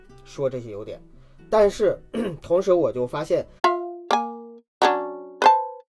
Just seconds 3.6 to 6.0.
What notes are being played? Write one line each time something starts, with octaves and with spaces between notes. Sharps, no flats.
F4 E5 F5
A#3 G#5
F#3 C#4 D4
B4 C5 A5